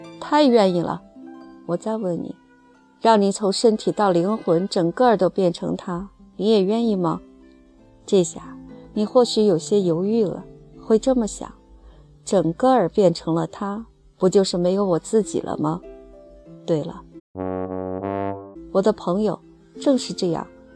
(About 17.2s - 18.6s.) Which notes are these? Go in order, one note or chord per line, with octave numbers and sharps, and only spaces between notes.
F#2
F#2
G2